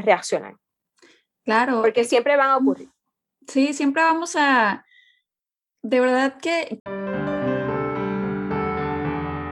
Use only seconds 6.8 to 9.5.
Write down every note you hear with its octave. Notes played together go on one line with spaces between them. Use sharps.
G3 D5
C5
D2
D5
C3
C5
D2 A4
G3
D2
E2 A4
D3
E2